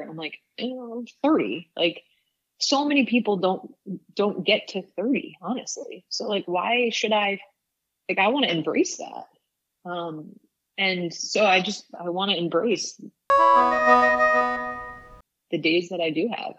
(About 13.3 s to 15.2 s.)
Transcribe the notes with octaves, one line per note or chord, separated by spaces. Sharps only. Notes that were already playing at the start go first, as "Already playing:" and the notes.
Already playing: C#5
E4
B3
D#5
B3
D#5
D#5
B3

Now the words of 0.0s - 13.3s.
I'm like, I'm 30. Like so many people don't, don't get to 30, honestly. So like, why should I, like, I want to embrace that. Um, and so I just, I want to embrace